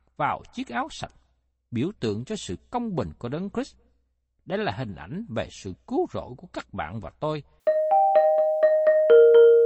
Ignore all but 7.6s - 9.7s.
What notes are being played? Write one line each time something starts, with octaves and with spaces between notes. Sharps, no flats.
D#5
G5
D#5
D#5
D#5
D#5
A#4
A#4